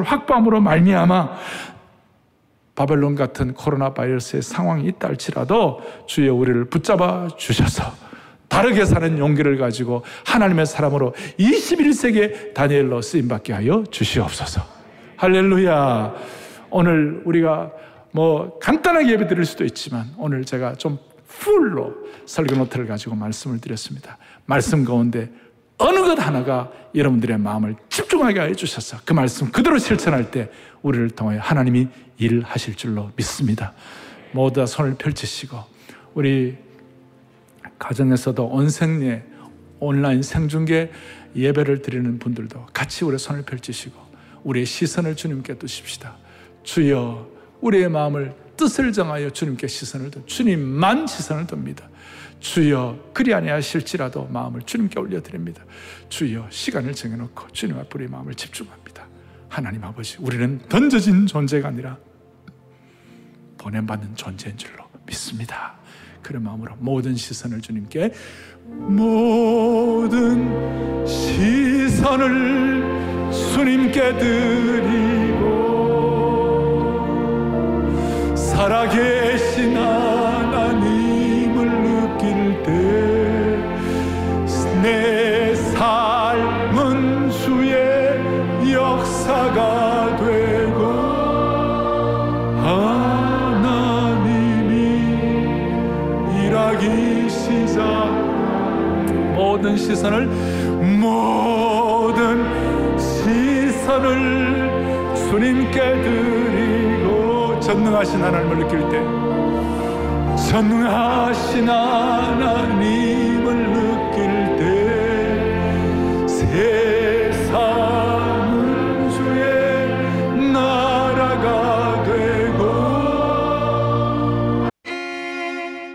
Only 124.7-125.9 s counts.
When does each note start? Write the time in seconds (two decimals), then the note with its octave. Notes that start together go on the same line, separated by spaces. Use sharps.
124.85 C#4 F4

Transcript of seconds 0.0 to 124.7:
확보함으로 말미암아 바벨론 같은 코로나 바이러스의 상황이 있다 할지라도 주여 우리를 붙잡아 주셔서 다르게 사는 용기를 가지고 하나님의 사람으로 21세기의 다니엘로 쓰임받게 하여 주시옵소서. 할렐루야. 오늘 우리가 뭐 간단하게 예배 드릴 수도 있지만 오늘 제가 좀 풀로 설교 노트를 가지고 말씀을 드렸습니다. 말씀 가운데 어느 것 하나가 여러분들의 마음을 집중하게 해 주셔서 그 말씀 그대로 실천할 때 우리를 통해 하나님이 일하실 줄로 믿습니다. 모두 다 손을 펼치시고 우리 가정에서도 온생례 온라인 생중계 예배를 드리는 분들도 같이 우리 손을 펼치시고 우리의 시선을 주님께 두십시다. 주여 우리의 마음을 뜻을 정하여 주님께 시선을 두 주님만 시선을 둡니다. 주여 그리 아니하실지라도 마음을 주님께 올려드립니다. 주여 시간을 정해놓고 주님 앞에 우리 마음을 집중합니다. 하나님 아버지 우리는 던져진 존재가 아니라 보냄받는 존재인 줄로 믿습니다. 그런 마음으로 모든 시선을 주님께 모든 시선을 주님께 드리고 살아계신 하나님 내 삶은 주의 역사가 되고 하나님이 일하기 시작. 모든 시선을 모든 시선을 주님께 드리고 전능하신 하나님을 느낄 때 전능하신 하나님을 세상은 주의 나라가 되고